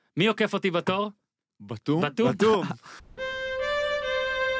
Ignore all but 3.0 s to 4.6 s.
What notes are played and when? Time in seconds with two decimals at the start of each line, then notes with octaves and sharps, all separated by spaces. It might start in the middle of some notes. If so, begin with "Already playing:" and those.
3.19 C5
3.61 D5
4.04 C5